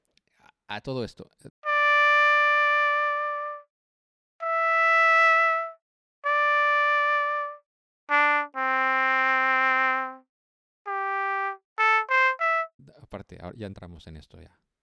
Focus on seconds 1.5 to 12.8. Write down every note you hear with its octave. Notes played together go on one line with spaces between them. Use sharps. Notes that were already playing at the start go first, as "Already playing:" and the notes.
D5
E5
D5
D4
C4
G4
A4
C5
E5